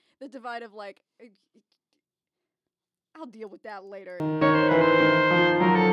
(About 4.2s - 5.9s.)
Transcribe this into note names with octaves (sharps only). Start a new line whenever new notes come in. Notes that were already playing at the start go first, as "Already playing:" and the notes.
Already playing: D#3
D#3 C#5
C5
E3 B4
C5
D#3
F3
F#3 A#4
A4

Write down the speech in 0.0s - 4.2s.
the divide of like uh, I'll deal with that later.